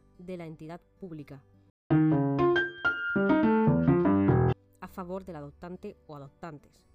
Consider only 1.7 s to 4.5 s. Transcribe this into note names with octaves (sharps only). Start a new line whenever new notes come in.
D#3
C#3
F4
G6
F6
G3
D#4
A3
E2
F3
G2
E1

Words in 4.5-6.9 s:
a favor del adoptante o adoptantes.